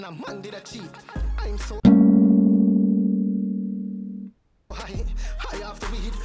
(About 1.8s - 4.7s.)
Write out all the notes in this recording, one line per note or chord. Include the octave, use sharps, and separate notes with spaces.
G3 A3 A#3 C#4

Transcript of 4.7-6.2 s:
high, high off the weed.